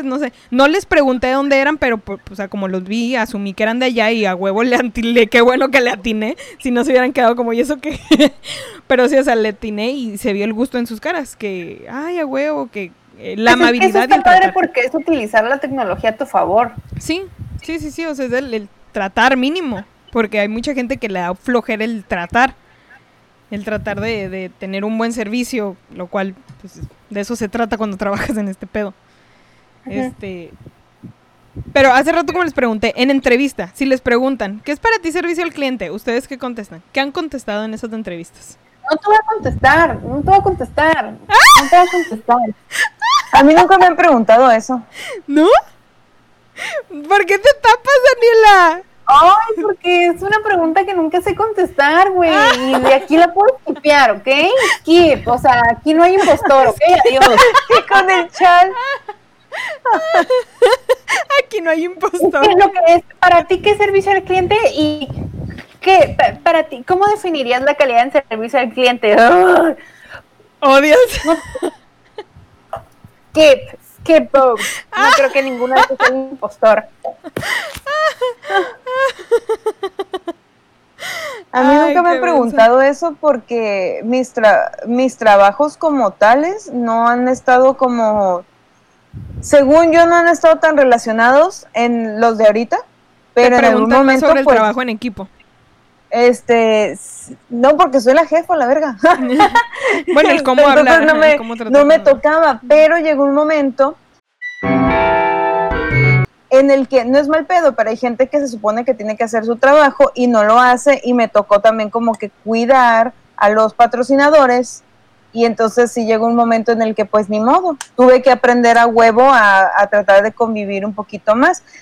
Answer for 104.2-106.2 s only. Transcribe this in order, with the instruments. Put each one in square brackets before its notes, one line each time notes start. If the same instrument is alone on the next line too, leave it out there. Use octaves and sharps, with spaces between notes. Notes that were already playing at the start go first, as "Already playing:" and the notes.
[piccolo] B6
[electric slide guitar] F#2 C3 [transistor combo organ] G4 B4 E5 [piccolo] C#6
[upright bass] F3 [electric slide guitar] E4 A#4 [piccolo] A5
[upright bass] D#4 [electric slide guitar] A#4 B4 [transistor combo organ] C#6 [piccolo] G6
[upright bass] C3 [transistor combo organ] D4 A4 [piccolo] C#7
[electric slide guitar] F#3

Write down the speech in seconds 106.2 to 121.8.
en el que no es mal pedo, pero hay gente que se supone que tiene que hacer su trabajo y no lo hace y me tocó también como que cuidar a los patrocinadores y entonces sí llegó un momento en el que pues ni modo, tuve que aprender a huevo a, a tratar de convivir un poquito más,